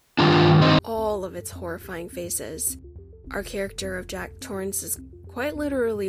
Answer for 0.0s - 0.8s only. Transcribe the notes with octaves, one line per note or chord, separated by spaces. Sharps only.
G2 D#3 D4 F4
C4 D#4